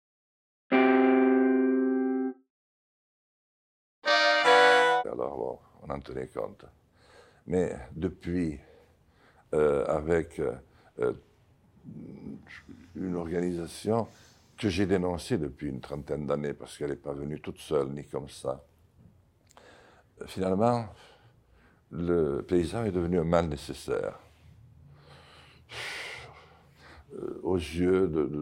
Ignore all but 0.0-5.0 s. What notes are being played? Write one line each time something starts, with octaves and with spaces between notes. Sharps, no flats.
C4 F#4 G4
D#4 D5 F5
E3 C#4 B4 F#5